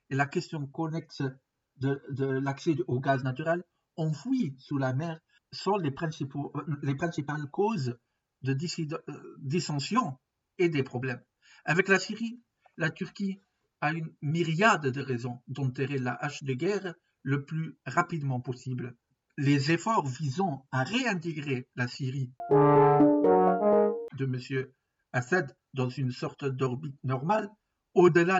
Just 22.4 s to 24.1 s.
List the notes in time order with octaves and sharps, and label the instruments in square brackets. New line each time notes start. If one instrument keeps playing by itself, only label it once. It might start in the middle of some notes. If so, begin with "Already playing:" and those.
Already playing: [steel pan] F5
[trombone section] D3 [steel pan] G#4
[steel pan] G#4
D4
[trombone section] F#3 [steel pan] A#4
[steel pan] F5
[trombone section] G#3
[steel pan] A#4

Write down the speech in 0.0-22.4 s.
et la question connexe de, l'accès au gaz naturel fui sous la mer sont les, les principales causes de euh, dissensions et des problèmes. Avec la Syrie, la Turquie a une myriade de raisons d'enterrer la hache de guerre le plus rapidement possible. Les efforts visant à réintégrer la Syrie